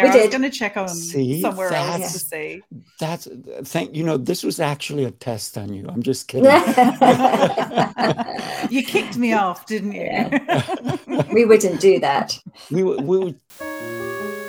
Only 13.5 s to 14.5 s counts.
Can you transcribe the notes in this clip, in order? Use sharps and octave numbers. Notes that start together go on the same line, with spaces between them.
D#4 C#5
A#2
G4
G#3